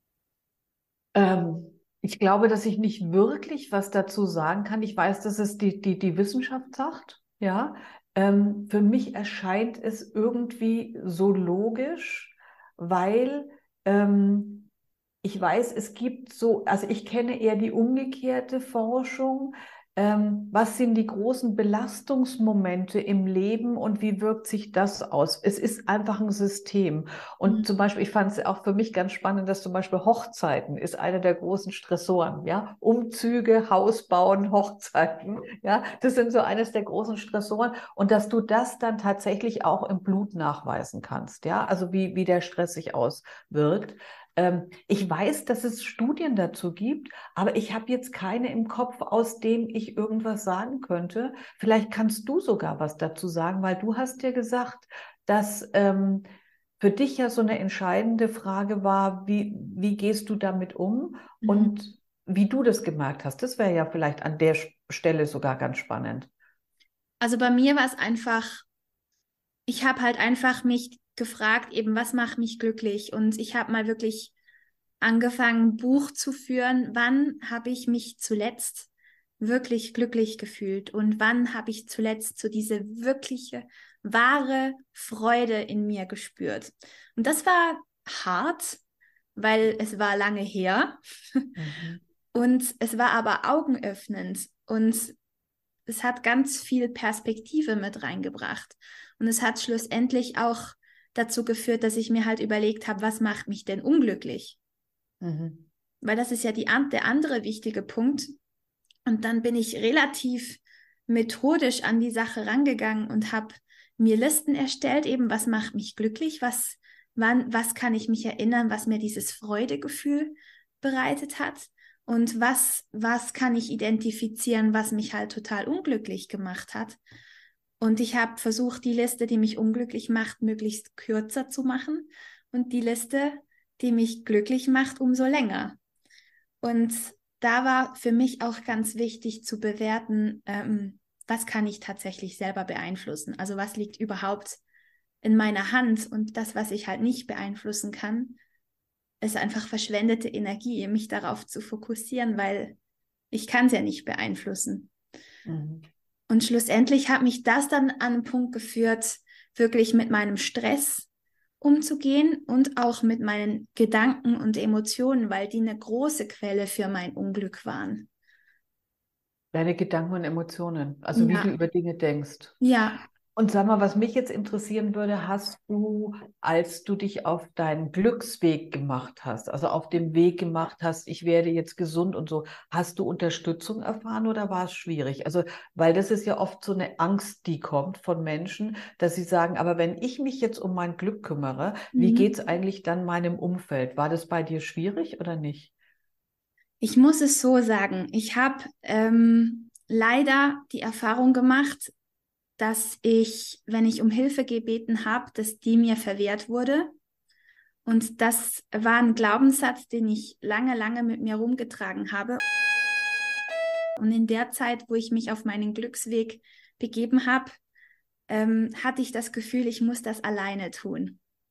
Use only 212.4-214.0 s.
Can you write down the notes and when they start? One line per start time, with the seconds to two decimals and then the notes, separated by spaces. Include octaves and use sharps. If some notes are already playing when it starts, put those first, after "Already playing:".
Already playing: G#5
213.50 E5